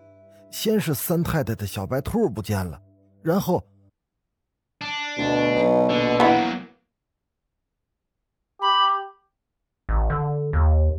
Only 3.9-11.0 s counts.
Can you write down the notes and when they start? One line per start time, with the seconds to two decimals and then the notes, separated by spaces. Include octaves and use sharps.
4.81 D4
5.18 D2 B2
5.56 B1
5.90 A#1 D3
6.20 E3 F#3 A#3 B3
8.62 G4 B5
9.89 A1
10.10 D3
10.53 D#2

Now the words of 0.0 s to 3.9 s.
先是三太太的小白兔不见了，然后